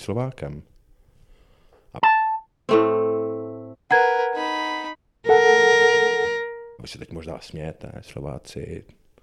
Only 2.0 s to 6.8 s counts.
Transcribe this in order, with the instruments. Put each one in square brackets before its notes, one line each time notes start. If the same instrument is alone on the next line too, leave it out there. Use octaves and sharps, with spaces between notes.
[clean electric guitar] A5
[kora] A2 A3 C4
[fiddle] A#4 B4 [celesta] F#5 A#5 G#6
[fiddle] D#4 B5
[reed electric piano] A4 F#5 [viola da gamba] A#4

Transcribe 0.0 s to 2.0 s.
Slovákem. A